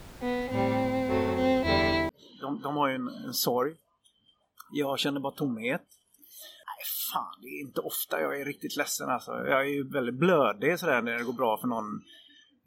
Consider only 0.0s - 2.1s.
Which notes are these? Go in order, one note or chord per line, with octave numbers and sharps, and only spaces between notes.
B3
A2 G3 C4
F#2 F#3 A3
C4
E2 D3 G3 E4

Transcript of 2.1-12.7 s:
de, de har ju en, en sorg. Jag känner bara tomhet. Fan, det är inte ofta jag är riktigt ledsen alltså. Jag är ju väldigt blödig sådär när det går bra för någon